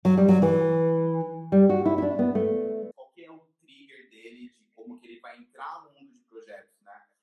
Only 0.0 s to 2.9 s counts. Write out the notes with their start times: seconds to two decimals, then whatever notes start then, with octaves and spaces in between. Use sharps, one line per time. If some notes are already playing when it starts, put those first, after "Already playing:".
0.05 F#3
0.17 G3
0.29 F#3
0.42 E3
1.52 G3
1.69 F#4
1.85 E4
1.98 E4
2.02 D4
2.19 B3
2.35 A3